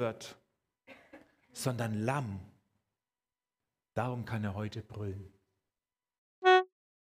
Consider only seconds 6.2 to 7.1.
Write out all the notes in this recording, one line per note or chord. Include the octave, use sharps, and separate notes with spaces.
F#4